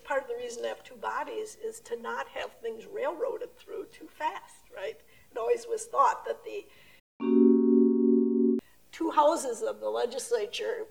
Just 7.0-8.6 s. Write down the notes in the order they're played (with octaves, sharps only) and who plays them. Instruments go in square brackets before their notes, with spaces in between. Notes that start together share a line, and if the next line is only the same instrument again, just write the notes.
[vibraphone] A#3 C#4 F#4 G4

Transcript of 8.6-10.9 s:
two houses of the legislature